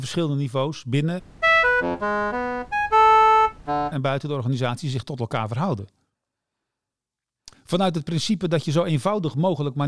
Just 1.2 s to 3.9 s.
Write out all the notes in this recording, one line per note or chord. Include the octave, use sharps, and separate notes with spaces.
E5
B4
F2
G#3
B3
G#5
A4
D3